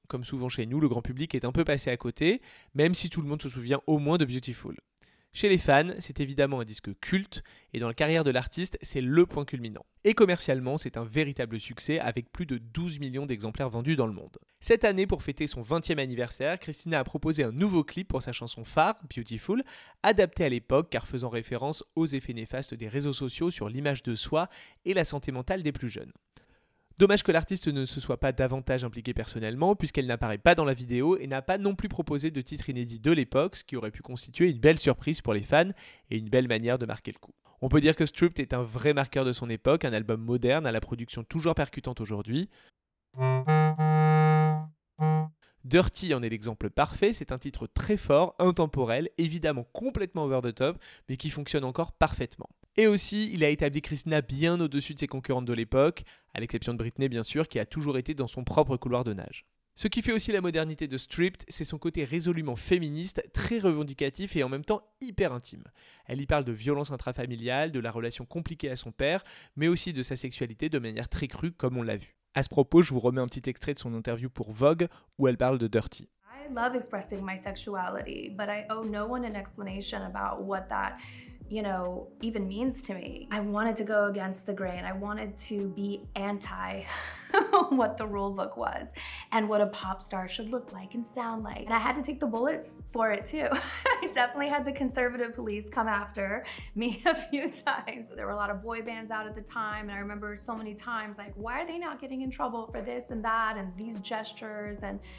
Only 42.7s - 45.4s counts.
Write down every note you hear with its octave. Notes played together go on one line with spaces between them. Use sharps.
C3
D#3
D#3
D#3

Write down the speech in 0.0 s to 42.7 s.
Comme souvent chez nous, le grand public est un peu passé à côté, même si tout le monde se souvient au moins de Beautiful. Chez les fans, c'est évidemment un disque culte, et dans la carrière de l'artiste, c'est le point culminant. Et commercialement, c'est un véritable succès avec plus de 12 millions d'exemplaires vendus dans le monde. Cette année, pour fêter son 20e anniversaire, Christina a proposé un nouveau clip pour sa chanson phare, Beautiful, adapté à l'époque car faisant référence aux effets néfastes des réseaux sociaux sur l'image de soi et la santé mentale des plus jeunes. Dommage que l'artiste ne se soit pas davantage impliquée personnellement, puisqu'elle n'apparaît pas dans la vidéo et n'a pas non plus proposé de titre inédit de l'époque, ce qui aurait pu constituer une belle surprise pour les fans et une belle manière de marquer le coup. On peut dire que Stripped est un vrai marqueur de son époque, un album moderne à la production toujours percutante aujourd'hui.